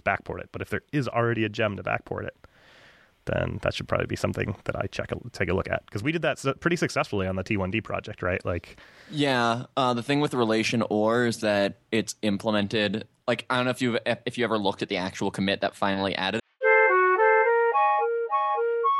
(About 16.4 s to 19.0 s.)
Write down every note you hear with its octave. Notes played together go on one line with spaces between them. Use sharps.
A4 C5
F#4
A4 C5
A#4
D#5 G#5 C#6
A#4
D#5 G#5 C#6
A#4
C#6